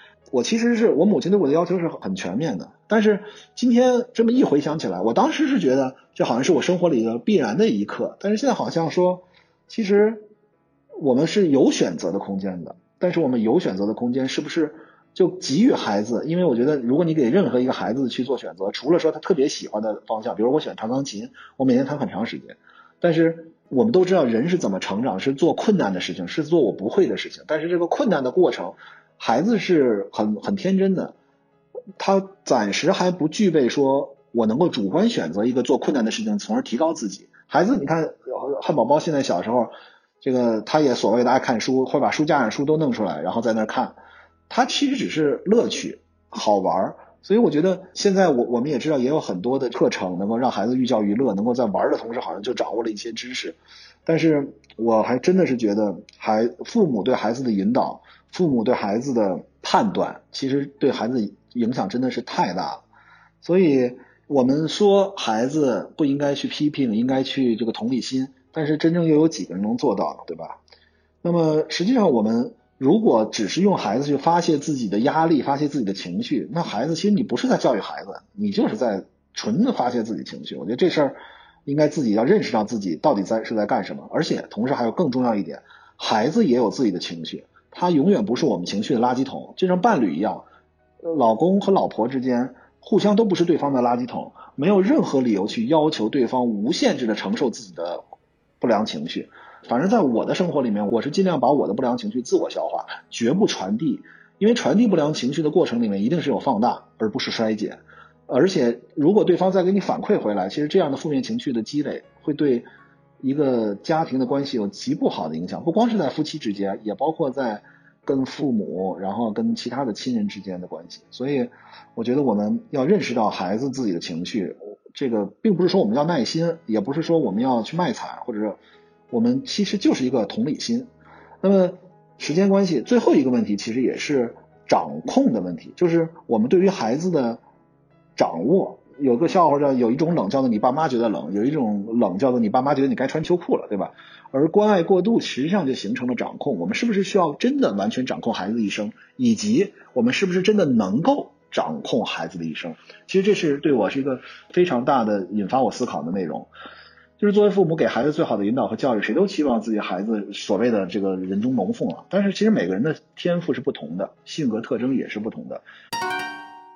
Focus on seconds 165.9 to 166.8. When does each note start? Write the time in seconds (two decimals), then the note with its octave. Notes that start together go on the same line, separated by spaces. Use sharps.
165.93 A#5
166.01 F#4
166.10 G5
166.19 A#5